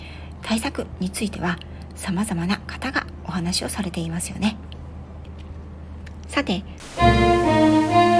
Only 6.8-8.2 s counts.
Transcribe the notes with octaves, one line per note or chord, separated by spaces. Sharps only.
C2 A#2 A3 F4
A2 A3 D#4
A2 F4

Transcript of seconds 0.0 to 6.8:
対策については様々な方がお話をされていますよね。さて